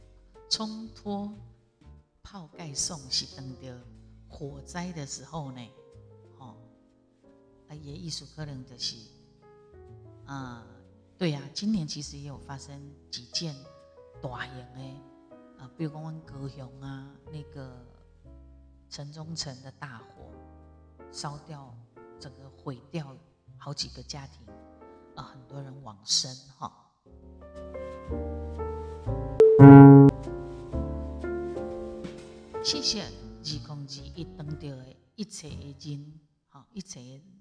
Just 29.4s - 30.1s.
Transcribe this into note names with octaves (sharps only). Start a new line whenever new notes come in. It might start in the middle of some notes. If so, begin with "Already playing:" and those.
Already playing: A4
C#3